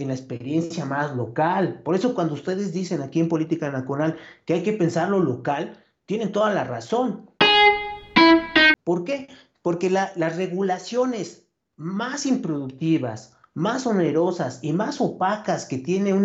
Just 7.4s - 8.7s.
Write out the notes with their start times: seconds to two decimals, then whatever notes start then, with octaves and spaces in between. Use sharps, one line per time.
7.42 G#4
8.17 E4
8.57 D#4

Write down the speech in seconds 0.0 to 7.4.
en la experiencia más local. Por eso cuando ustedes dicen aquí en Política Nacional que hay que pensar lo local, tienen toda la razón.